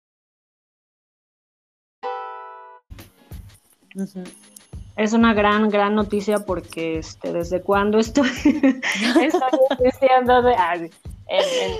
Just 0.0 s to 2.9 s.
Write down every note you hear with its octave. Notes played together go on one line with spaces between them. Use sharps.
G4 A4 B4 E5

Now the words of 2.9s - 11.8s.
Uh -huh es una gran, gran noticia porque este, desde cuando estoy, estoy diciendo de,